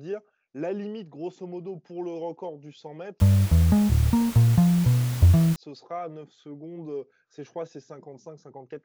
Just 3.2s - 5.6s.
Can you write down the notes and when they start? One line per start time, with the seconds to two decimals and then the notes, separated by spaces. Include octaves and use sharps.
3.22 G2
3.51 E2
3.72 G#3
3.90 D1
4.13 A#3
4.36 A#2
4.58 F3
4.86 B2
5.22 F2
5.34 E3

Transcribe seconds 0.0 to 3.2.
dire la limite, grosso modo, pour le record du 100 mètres,